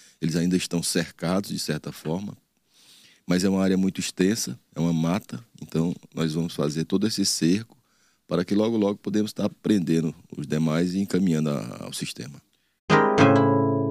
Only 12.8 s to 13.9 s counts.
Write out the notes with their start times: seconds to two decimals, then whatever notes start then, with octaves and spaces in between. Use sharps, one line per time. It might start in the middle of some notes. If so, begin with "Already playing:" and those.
12.90 G#3 C4 D4 E4 G4 A#4
13.18 A2 C#3 C#4 C5 E5 G#5
13.36 E4